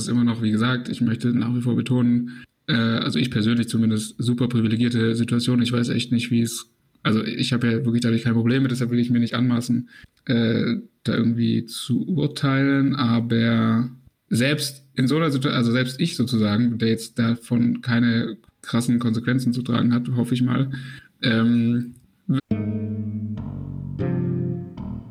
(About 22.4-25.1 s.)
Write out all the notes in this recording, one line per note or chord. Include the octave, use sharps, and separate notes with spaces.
G#2 A3
F#1
G2 C3 F3
D#1